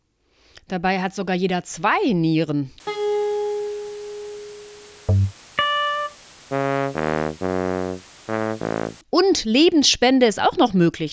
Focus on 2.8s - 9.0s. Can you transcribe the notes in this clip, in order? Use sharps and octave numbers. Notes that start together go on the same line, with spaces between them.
G#4
G2
D5
C#3
D#2
F#2
A2
A1